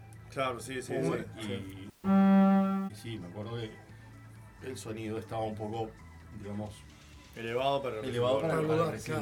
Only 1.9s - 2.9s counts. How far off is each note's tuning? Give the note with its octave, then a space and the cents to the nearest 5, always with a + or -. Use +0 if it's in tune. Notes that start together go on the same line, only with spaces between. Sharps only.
G3 -15